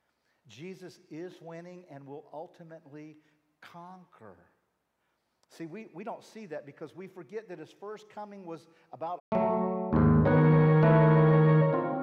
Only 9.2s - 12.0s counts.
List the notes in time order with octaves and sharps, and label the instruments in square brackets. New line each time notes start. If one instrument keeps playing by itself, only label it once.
[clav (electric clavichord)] F#3 A3
D#2 G#2
[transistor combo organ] D#3 A#4 C#5 [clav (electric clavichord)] F#3 B3 F#5
[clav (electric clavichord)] A3 E4 B4
C4 F4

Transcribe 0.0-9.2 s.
Jesus is winning and will ultimately conquer. See, we, we don't see that because we forget that his first coming was about